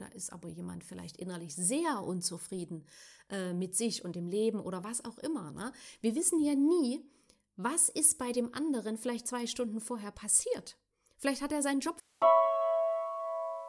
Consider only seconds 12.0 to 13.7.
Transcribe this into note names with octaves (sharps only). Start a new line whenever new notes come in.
C#5 E5 B5 C#6